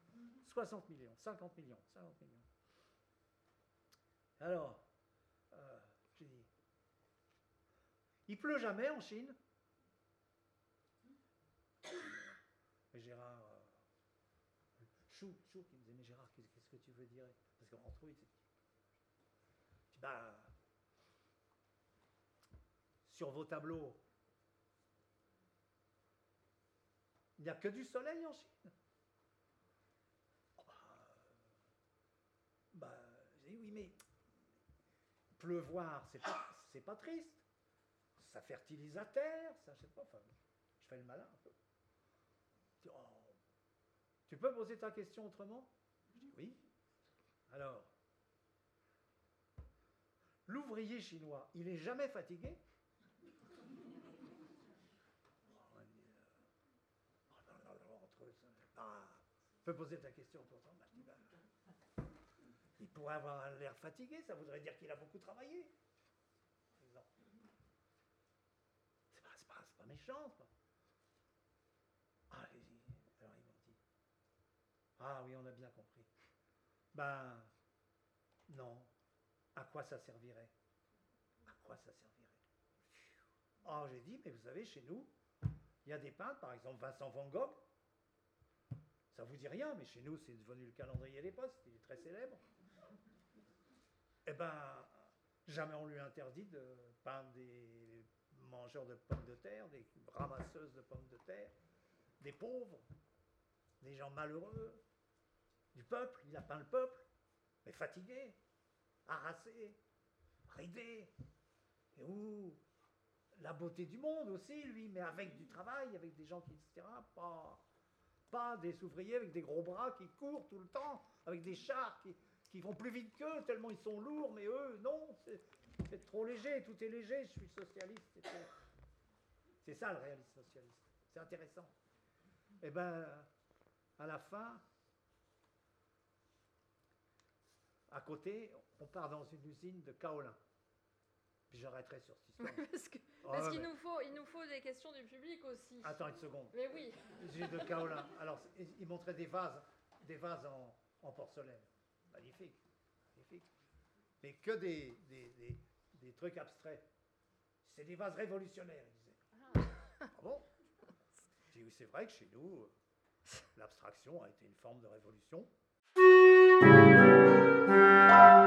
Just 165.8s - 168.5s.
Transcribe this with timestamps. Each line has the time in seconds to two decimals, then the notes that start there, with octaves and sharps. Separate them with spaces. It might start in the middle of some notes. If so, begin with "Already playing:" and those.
165.96 F#4
166.61 A2 C#3 G3 E4
166.97 G3 B3 C#4
167.24 A#4
167.66 G3
168.09 F5 B5 E6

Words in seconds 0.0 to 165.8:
60 hein. millions, 50 millions, 50 millions. Alors, euh, j'ai dit, il pleut jamais en Chine. Et Gérard, euh, Chou, Chou qui me disait, mais Gérard, qu'est-ce que tu veux dire? Parce qu'entre eux, dis, bah, sur vos tableaux, il n'y a que du soleil en Chine. Oh, bah, bah j'ai dit, oui, mais pleuvoir, c'est pas, c'est pas triste. Ça fertilise la terre, ça, je sais pas, enfin, je fais le malin un peu. Oh, tu peux poser ta question autrement? Je dis oui. Alors, l'ouvrier chinois, il est jamais fatigué? Ah, peux poser ta question. Ben, il pourrait avoir l'air fatigué, ça voudrait dire qu'il a beaucoup travaillé. C'est pas, pas, méchant. Ah, alors ils m'ont dit. Ah oui, on a bien compris. Ben, non. À quoi ça servirait? À quoi ça servirait? Ah, j'ai dit, mais vous savez, chez nous, il y a des peintres, par exemple Vincent Van Gogh. Ça vous dit rien, mais chez nous, c'est devenu le calendrier des postes, il est très célèbre. Eh ben, jamais on lui interdit de peindre des mangeurs de pommes de terre, des ramasseuses de pommes de terre, des pauvres, des gens malheureux, du peuple. Il a peint le peuple, mais fatigué, harassé, ridé. Et où? La beauté du monde aussi, lui, mais avec du travail, avec des gens qui, etc., pas, pas des ouvriers avec des gros bras qui courent tout le temps, avec des chars qui, qui vont plus vite qu'eux, tellement ils sont lourds, mais eux, non, c'est trop léger, tout est léger, je suis socialiste. C'est ça le réalisme socialiste. C'est intéressant. Et eh bien, à la fin, à côté, on part dans une usine de kaolin. Puis j'arrêterai sur cette histoire. parce qu'il nous, faut, il nous faut des questions du public aussi. Attends une seconde. Mais oui. Usine de kaolin. Alors, il montrait des vases, des vases en porcelaine. Magnifique, magnifique. Mais que des, des, trucs abstraits. C'est des vases révolutionnaires, il disait. Ah, ah bon? Oui, c'est vrai que chez nous, l'abstraction a été une forme de révolution